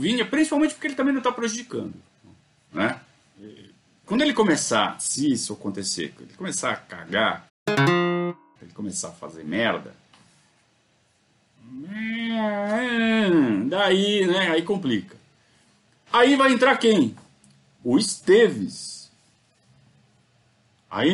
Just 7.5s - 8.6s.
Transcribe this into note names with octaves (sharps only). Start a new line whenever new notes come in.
G#3
C#3
F3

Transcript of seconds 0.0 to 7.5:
o Vinha, principalmente porque ele também não está prejudicando. Né? Quando ele começar, se isso acontecer, ele começar a cagar,